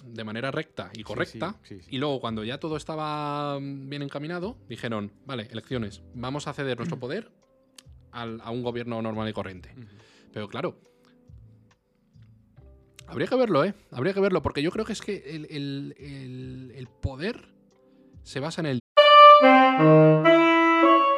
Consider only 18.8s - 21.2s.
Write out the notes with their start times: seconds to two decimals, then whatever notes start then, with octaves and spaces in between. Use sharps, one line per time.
18.97 D5
19.41 C4
19.77 D#3
20.25 E4
20.83 C#5